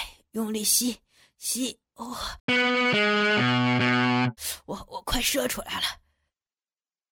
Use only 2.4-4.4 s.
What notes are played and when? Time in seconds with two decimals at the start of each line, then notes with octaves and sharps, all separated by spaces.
2.49 B3
2.93 G#3
3.37 B2
3.80 B2